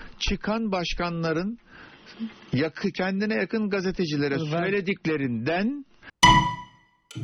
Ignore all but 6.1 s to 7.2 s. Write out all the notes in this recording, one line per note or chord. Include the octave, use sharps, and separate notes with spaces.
B5